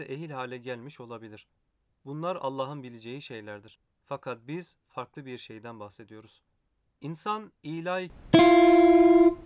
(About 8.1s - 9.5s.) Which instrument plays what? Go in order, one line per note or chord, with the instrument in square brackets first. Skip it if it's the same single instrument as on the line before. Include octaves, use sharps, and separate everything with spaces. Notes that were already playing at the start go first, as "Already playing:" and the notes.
[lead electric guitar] E4 F4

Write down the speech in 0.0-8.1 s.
ehil hale gelmiş olabilir. Bunlar Allah'ın bileceği şeylerdir. Fakat biz farklı bir şeyden bahsediyoruz. İnsan ilahi